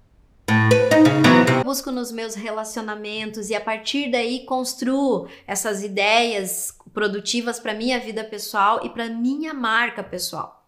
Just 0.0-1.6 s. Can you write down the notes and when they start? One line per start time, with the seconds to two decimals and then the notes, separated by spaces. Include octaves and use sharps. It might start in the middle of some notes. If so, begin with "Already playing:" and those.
0.48 A2
0.71 B4
0.91 D#4
1.05 C#3
1.24 E3 F#3 B3
1.47 C3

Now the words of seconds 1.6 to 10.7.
busco nos meus relacionamentos e a partir daí construo essas ideias produtivas para minha vida pessoal e para minha marca pessoal.